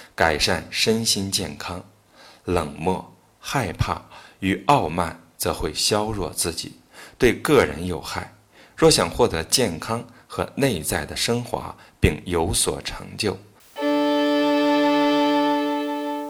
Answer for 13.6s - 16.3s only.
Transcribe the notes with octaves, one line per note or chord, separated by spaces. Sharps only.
D4 A4